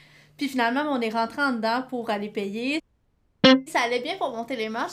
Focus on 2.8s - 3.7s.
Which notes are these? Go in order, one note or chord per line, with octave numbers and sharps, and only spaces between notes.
C4